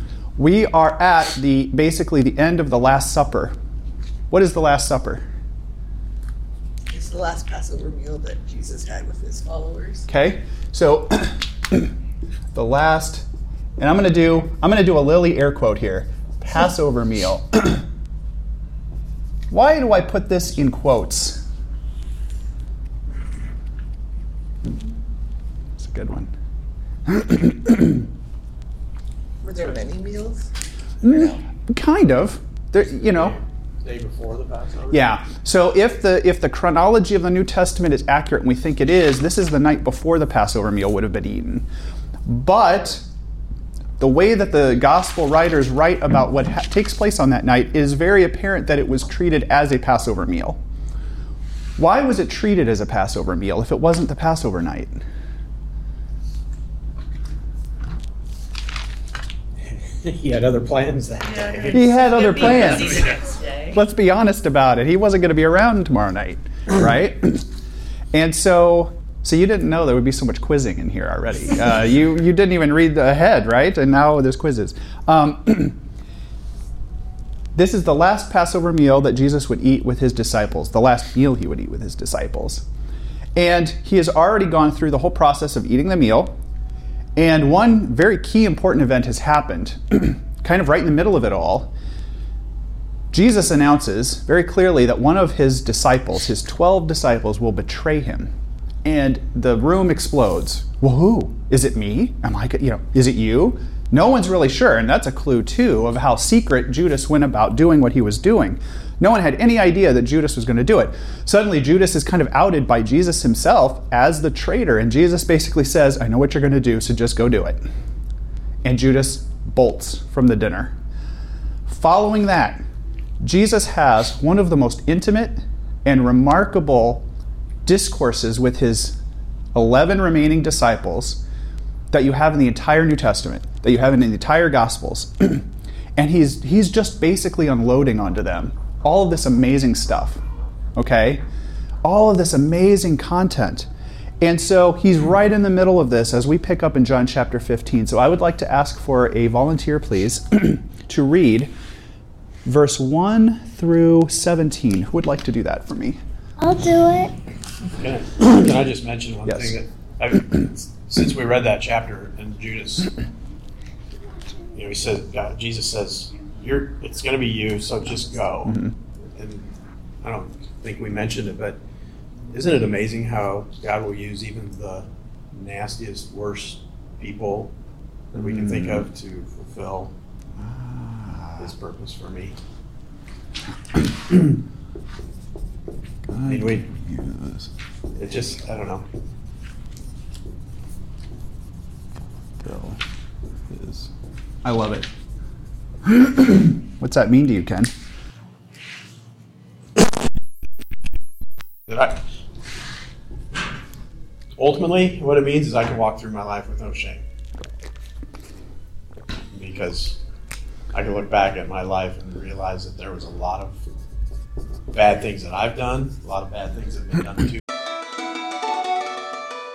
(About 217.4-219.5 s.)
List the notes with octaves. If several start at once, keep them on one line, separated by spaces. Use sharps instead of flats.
D5 E5
E4
B4
E5
E4 F#5
E4
D5 F#5
A4 A5
F#4
F#5
F#4 F#5
E5
D5
E5
D5
D5
B4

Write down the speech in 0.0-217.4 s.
We are at the basically the end of the Last Supper. What is the Last Supper? It's the last Passover meal that Jesus had with his followers. Okay, so the last, and I'm going to do I'm going to do a Lily air quote here. Passover meal. Why do I put this in quotes? It's a good one. Were there many meals? Mm, kind of. There, you know. Day before the Passover? Yeah. So if the if the chronology of the New Testament is accurate, and we think it is, this is the night before the Passover meal would have been eaten. But the way that the gospel writers write about what ha- takes place on that night is very apparent that it was treated as a Passover meal. Why was it treated as a Passover meal if it wasn't the Passover night? he had other plans that day. He had other plans. busy the next day. Let's be honest about it. He wasn't going to be around tomorrow night, right? and so, so you didn't know there would be so much quizzing in here already. Uh, you you didn't even read ahead, right? And now there's quizzes. Um, this is the last Passover meal that Jesus would eat with his disciples. The last meal he would eat with his disciples, and he has already gone through the whole process of eating the meal. And one very key important event has happened, kind of right in the middle of it all. Jesus announces very clearly that one of his disciples, his 12 disciples, will betray him. And the room explodes. Well, who? Is it me? Am I, you know, is it you? No one's really sure. And that's a clue, too, of how secret Judas went about doing what he was doing. No one had any idea that Judas was going to do it. Suddenly, Judas is kind of outed by Jesus himself as the traitor. And Jesus basically says, I know what you're going to do, so just go do it. And Judas bolts from the dinner. Following that, Jesus has one of the most intimate and remarkable discourses with his 11 remaining disciples that you have in the entire New Testament, that you have in the entire Gospels. and he's, he's just basically unloading onto them all of this amazing stuff, okay? All of this amazing content. And so he's right in the middle of this as we pick up in John chapter 15. So I would like to ask for a volunteer, please, to read verse 1 through 17. Who would like to do that for me? I'll do it. Can I, can I just mention one Yes. thing that I've, since we read that chapter in Judas, you know, he says, God, uh, Jesus says, "You're, it's going to be you, so just go." Mm-hmm. And I don't think we mentioned it, but isn't it amazing how God will use even the nastiest, worst people that we can think mm-hmm. of to fulfill His purpose for me? I mean, we, it just, I don't know. Bill is. I love it. What's that mean to you, Ken? That I, ultimately, what it means is I can walk through my life with no shame. Because I can look back at my life and realize that there was a lot of bad things that I've done, a lot of bad things that have been done to